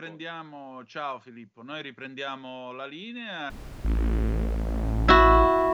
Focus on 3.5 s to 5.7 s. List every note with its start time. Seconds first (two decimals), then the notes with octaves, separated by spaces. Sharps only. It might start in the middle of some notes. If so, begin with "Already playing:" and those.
3.84 A1
5.08 E4 F#4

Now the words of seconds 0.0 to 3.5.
riprendiamo. Ciao Filippo, noi riprendiamo la linea.